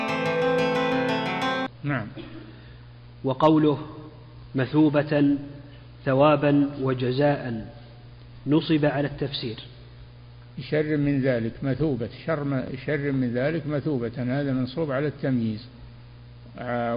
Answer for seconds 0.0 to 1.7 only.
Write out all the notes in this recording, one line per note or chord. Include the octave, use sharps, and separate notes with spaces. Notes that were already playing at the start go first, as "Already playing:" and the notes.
Already playing: A3 C4 D5
E3 C5
E3
C4
A3
C4 B4
C3
A3
F#3
C4